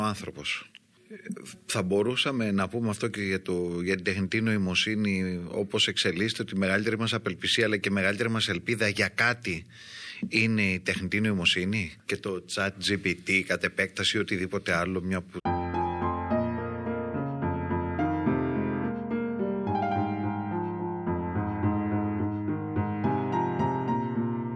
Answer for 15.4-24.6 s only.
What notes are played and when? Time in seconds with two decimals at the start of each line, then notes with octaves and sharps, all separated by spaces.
15.45 F2 G5
15.73 F3 G#5
16.01 F2 C6
16.30 A#2 D#5
16.58 A#3
16.86 A#3
17.14 C#3
17.42 F2
17.70 F2
17.99 D#3 F5
18.26 C3
18.55 G#3
18.83 A#3
19.11 A#3
19.39 G3
19.66 G#2 G#5
19.75 G5
19.82 F5
19.91 G#2 G5
20.23 G#2
20.51 F3
20.79 F3
21.07 F2
21.35 G#2
21.63 G#2
21.92 G#2
22.19 G#2
22.48 D#3
22.76 G#2
23.04 C3 G#5
23.32 F3 A#5
23.59 C3 A#5
23.88 A#2 A#5
24.15 A#2